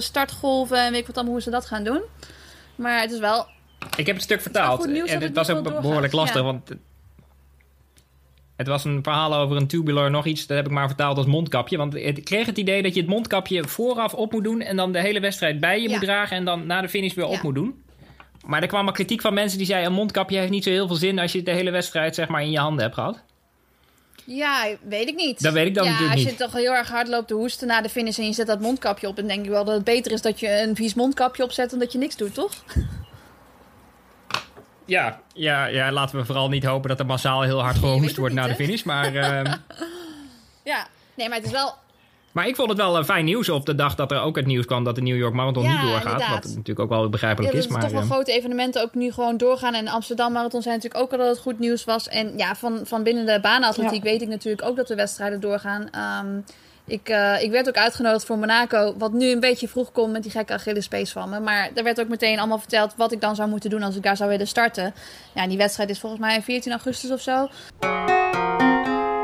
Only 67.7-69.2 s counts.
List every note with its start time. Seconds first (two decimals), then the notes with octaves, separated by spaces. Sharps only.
67.82 F#3 F4 G#4
68.08 F#4
68.33 F3 F#4 A#4
68.60 C4
68.85 C4 F4 G#4